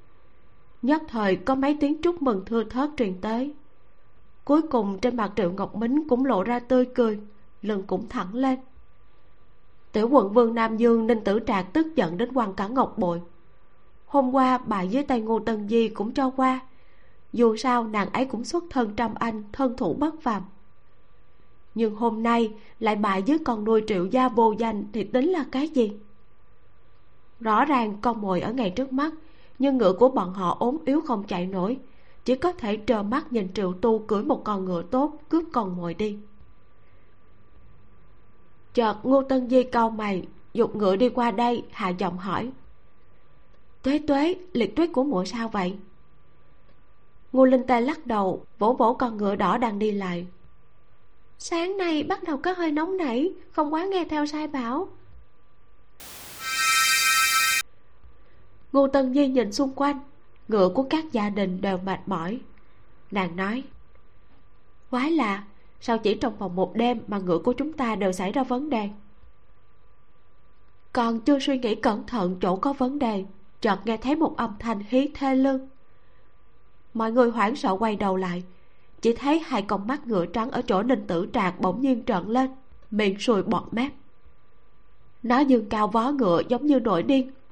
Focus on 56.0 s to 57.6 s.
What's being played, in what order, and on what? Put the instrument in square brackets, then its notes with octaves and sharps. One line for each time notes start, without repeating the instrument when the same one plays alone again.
[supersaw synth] E6 G6 A#6 C7 D7 D#7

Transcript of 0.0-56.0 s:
Nhất thời có mấy tiếng chúc mừng thưa thớt truyền tới. Cuối cùng trên mặt triệu ngọc mính cũng lộ ra tươi cười, lưng cũng thẳng lên. Tiểu quận vương nam dương ninh tử trạc tức giận đến quăng cả ngọc bội. Hôm qua bà dưới tay ngô tân di cũng cho qua, dù sao nàng ấy cũng xuất thân trăm anh, thân thủ bất phàm. Nhưng hôm nay lại bại dưới con nuôi triệu gia vô danh thì tính là cái gì? Rõ ràng con mồi ở ngay trước mắt, nhưng ngựa của bọn họ ốm yếu không chạy nổi. Chỉ có thể trơ mắt nhìn triệu tu cưỡi một con ngựa tốt, cướp con mồi đi. Chợt ngô tân di cau mày, dục ngựa đi qua đây, hạ giọng hỏi. Tuế tuế, liệt tuyết của muội sao vậy? Ngô linh tê lắc đầu, vỗ vỗ con ngựa đỏ đang đi lại. Sáng nay bắt đầu có hơi nóng nảy, không quá nghe theo sai bảo